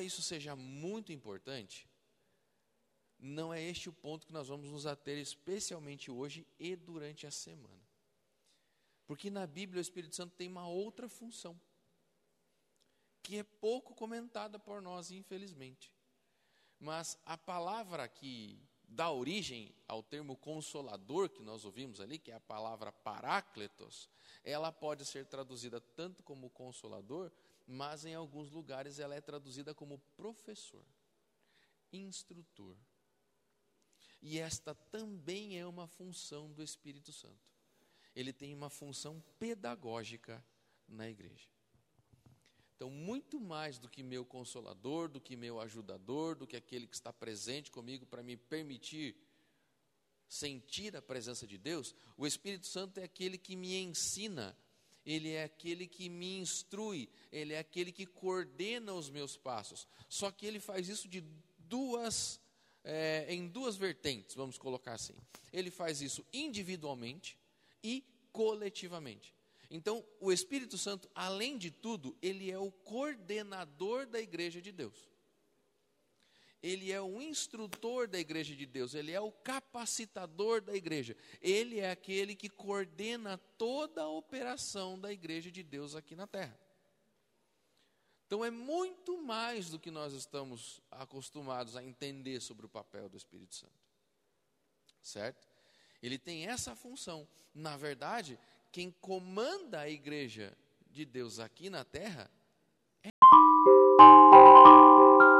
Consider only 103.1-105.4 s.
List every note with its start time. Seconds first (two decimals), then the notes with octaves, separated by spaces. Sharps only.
103.22 C6
103.32 D#4 B5 D6
103.66 G4 C5
103.99 D#4 G#5 C6
104.32 G4 C5 G5 B5
104.46 B5
104.55 C6
104.65 D#4 B5 D6
104.98 G4 C5
105.20 F6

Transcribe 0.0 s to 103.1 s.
isso seja muito importante, não é este o ponto que nós vamos nos ater especialmente hoje e durante a semana. Porque na Bíblia o Espírito Santo tem uma outra função, que é pouco comentada por nós, infelizmente. Mas a palavra que dá origem ao termo consolador que nós ouvimos ali, que é a palavra parácletos, ela pode ser traduzida tanto como consolador, mas em alguns lugares ela é traduzida como professor, instrutor. E esta também é uma função do Espírito Santo. Ele tem uma função pedagógica na igreja. Então, muito mais do que meu consolador, do que meu ajudador, do que aquele que está presente comigo para me permitir sentir a presença de Deus, o Espírito Santo é aquele que me ensina, ele é aquele que me instrui, ele é aquele que coordena os meus passos. Só que ele faz isso de duas, é, em duas vertentes, vamos colocar assim. Ele faz isso individualmente e coletivamente. Então, o Espírito Santo, além de tudo, ele é o coordenador da igreja de Deus. Ele é o instrutor da igreja de Deus, ele é o capacitador da igreja. Ele é aquele que coordena toda a operação da igreja de Deus aqui na terra. Então é muito mais do que nós estamos acostumados a entender sobre o papel do Espírito Santo. Certo? Ele tem essa função. Na verdade, quem comanda a igreja de Deus aqui na terra é